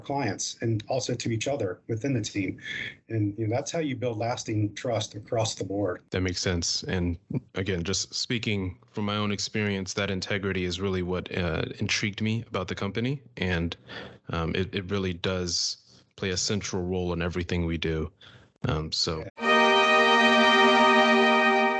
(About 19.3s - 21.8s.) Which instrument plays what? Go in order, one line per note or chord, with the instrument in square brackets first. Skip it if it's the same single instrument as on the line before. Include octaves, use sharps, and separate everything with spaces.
[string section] A#3 B3 G4 A#4 D#5 G5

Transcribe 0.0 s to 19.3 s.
clients and also to each other within the team. And you know, that's how you build lasting trust across the board. That makes sense. And again, just speaking from my own experience, that integrity is really what uh, intrigued me about the company. And um, it, it really does play a central role in everything we do. Um, so yeah.